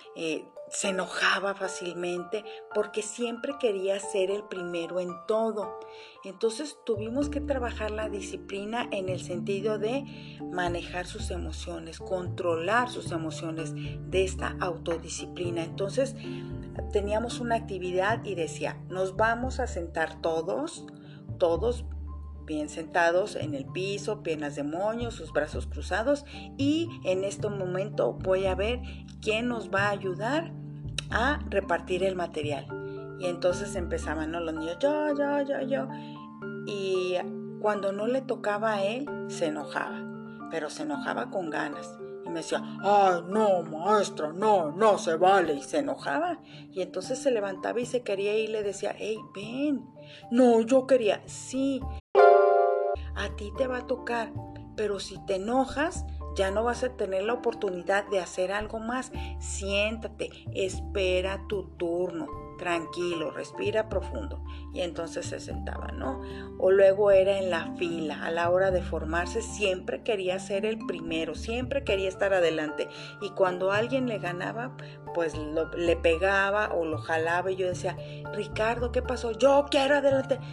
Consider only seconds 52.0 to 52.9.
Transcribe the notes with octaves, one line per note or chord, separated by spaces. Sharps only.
G4 G#4 C5 D5 F5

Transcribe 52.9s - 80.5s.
a ti te va a tocar, pero si te enojas, ya no vas a tener la oportunidad de hacer algo más. Siéntate, espera tu turno, tranquilo, respira profundo. Y entonces se sentaba, ¿no? O luego era en la fila, a la hora de formarse, siempre quería ser el primero, siempre quería estar adelante. Y cuando alguien le ganaba, pues le pegaba o lo jalaba y yo decía, Ricardo, ¿qué pasó? Yo quiero adelante.